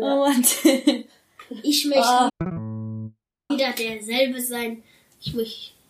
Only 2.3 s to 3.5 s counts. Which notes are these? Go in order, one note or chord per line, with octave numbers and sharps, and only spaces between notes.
E3
F#3
E3
A2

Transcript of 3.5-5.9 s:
wieder derselbe sein. Ich möchte,